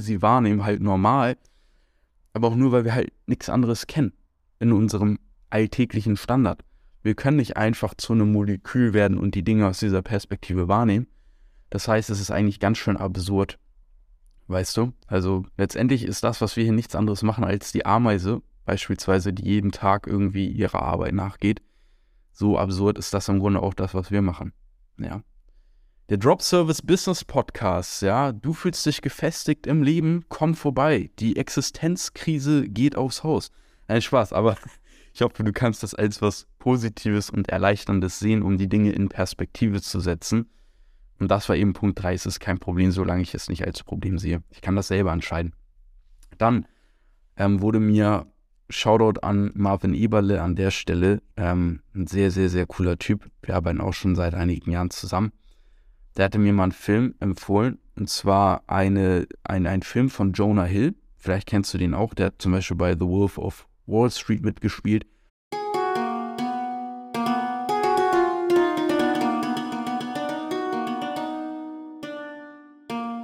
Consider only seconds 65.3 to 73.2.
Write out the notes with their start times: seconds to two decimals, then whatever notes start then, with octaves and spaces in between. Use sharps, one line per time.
65.52 G#4
65.74 F#4
65.95 A#3
66.38 B3
67.14 A#3
67.26 B3
67.69 G#4
67.83 F#4
67.97 F#4
68.13 F4
68.50 F4
68.56 D#4
68.77 D#4
68.89 D4
68.99 B3
69.15 B3
69.21 A#3
69.43 B3
69.57 B3
69.72 A#3
69.87 B3
70.01 B3
70.15 D4
70.29 D#4
70.51 F#4
70.73 A#3
70.87 B3
71.02 D4
71.16 D#4
72.03 D4
72.90 A#3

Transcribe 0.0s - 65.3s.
sie wahrnehmen, halt normal, aber auch nur, weil wir halt nichts anderes kennen in unserem alltäglichen Standard. Wir können nicht einfach zu einem Molekül werden und die Dinge aus dieser Perspektive wahrnehmen. Das heißt, es ist eigentlich ganz schön absurd. Weißt du? Also letztendlich ist das, was wir hier nichts anderes machen als die Ameise, beispielsweise, die jeden Tag irgendwie ihrer Arbeit nachgeht so absurd ist das im Grunde auch das, was wir machen. Ja. Der Drop Service Business Podcast, ja, du fühlst dich gefestigt im Leben, komm vorbei. Die Existenzkrise geht aufs Haus. Nein, Spaß, aber ich hoffe, du kannst das als was Positives und Erleichterndes sehen, um die Dinge in Perspektive zu setzen. Und das war eben Punkt 3. Es ist kein Problem, solange ich es nicht als Problem sehe. Ich kann das selber entscheiden. Dann ähm, wurde mir Shoutout an Marvin Eberle an der Stelle. Ähm, ein sehr, sehr, sehr cooler Typ. Wir arbeiten auch schon seit einigen Jahren zusammen. Der hatte mir mal einen Film empfohlen. Und zwar eine, ein, ein Film von Jonah Hill. Vielleicht kennst du den auch. Der hat zum Beispiel bei The Wolf of Wall Street mitgespielt.